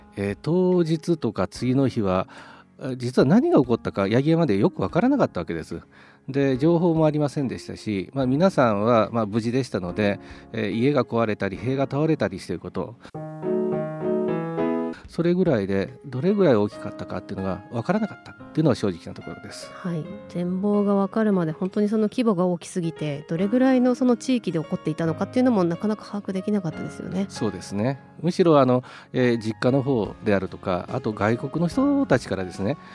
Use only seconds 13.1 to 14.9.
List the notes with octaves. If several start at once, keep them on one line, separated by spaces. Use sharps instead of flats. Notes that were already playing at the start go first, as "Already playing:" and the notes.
D#3
F#3 A3 D#4
D#3
F#3 A3 D#4
E3
B3 E4 G#4